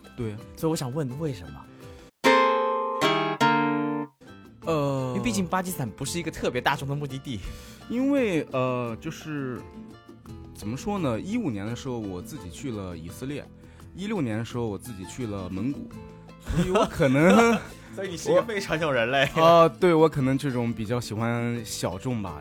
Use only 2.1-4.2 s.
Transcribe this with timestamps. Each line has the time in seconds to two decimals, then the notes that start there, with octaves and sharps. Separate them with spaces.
2.24 A#3 C4 G#4 A4 C5
3.01 D#3 G3 E4 G#4
3.41 D3 A#3